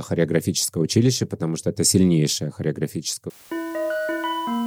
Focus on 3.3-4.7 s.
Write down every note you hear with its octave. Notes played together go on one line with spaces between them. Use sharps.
E4
D#5
F#6
E4
B5
A#3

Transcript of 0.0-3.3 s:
хореографическое училище, потому что это сильнейшее хореографическое